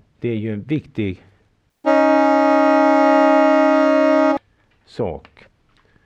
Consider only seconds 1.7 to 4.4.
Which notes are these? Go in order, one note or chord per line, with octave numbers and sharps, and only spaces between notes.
C#4 D#4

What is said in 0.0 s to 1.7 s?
det är ju en viktig